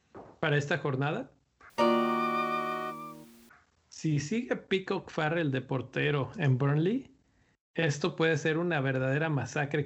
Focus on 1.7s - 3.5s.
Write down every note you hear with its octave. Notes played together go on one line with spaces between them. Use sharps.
D#3 A#3 F4 F#4 D5 D#5 A#5 D6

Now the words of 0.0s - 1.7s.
para esta jornada.